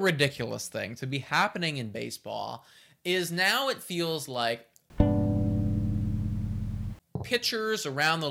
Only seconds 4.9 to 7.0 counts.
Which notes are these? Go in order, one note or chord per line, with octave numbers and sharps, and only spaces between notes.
F1 G#2 B3 D4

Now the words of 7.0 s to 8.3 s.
pitchers around the